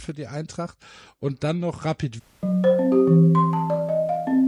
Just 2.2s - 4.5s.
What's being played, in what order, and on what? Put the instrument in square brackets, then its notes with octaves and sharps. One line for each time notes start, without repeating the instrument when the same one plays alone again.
[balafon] F#3
C5
C4
G4
E3
C6
A5
D5
D#5
F5
C4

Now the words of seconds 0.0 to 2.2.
für die Eintracht und dann noch Rapid